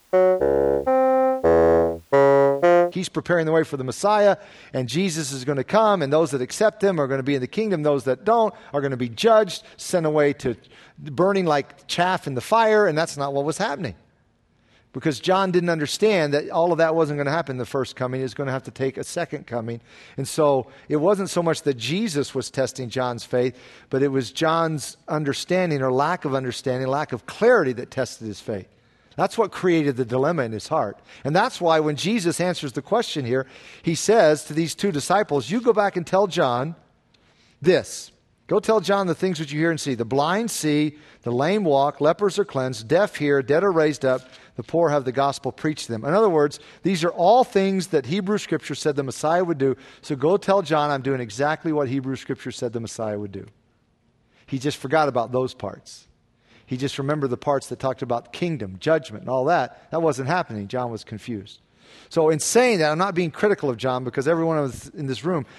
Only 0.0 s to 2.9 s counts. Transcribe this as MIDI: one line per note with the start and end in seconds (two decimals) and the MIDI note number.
0.13 0.33 54
0.40 0.77 37
0.86 1.35 60
1.43 1.93 40
2.12 2.55 49
2.63 2.82 53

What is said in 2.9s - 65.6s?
He's preparing the way for the Messiah, and Jesus is going to come, and those that accept him are going to be in the kingdom. Those that don't are going to be judged, sent away to burning like chaff in the fire, and that's not what was happening because John didn't understand that all of that wasn't going to happen the first coming. Was going to have to take a second coming. And so it wasn't so much that Jesus was testing John's faith, but it was John's understanding or lack of understanding, lack of clarity that tested his faith. That's what created the dilemma in his heart. And that's why when Jesus answers the question here, he says to these two disciples, You go back and tell John this. Go tell John the things which you hear and see. The blind see, the lame walk, lepers are cleansed, deaf hear, dead are raised up, the poor have the gospel preached to them. In other words, these are all things that Hebrew Scripture said the Messiah would do. So go tell John I'm doing exactly what Hebrew Scripture said the Messiah would do. He just forgot about those parts. He just remembered the parts that talked about kingdom, judgment, and all that. That wasn't happening. John was confused. So, in saying that, I'm not being critical of John because everyone in this room